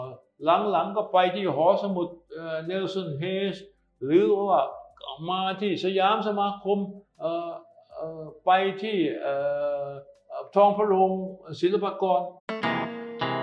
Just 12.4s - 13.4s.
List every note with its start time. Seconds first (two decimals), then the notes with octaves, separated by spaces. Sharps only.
12.49 A3
12.63 F2 C3 E3 G#3 A#3
13.21 C3 E3 G#3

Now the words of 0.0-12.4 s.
หลังหลังๆก็ไปที่หอสมุดเนลสันเฮสหรือว่ามาที่สยามสมาคมเอ่อเอ่อไปที่เอ่อทองพระโรงศิลปากร